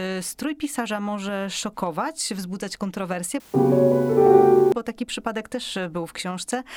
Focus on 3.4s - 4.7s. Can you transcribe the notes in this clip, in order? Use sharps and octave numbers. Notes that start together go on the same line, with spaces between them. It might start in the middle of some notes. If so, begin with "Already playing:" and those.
C#3 F#3 B3 G4
C#5
B4
A4
G4
F#4
G4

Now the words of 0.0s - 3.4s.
strój pisarza może szokować, wzbudzać kontrowersje?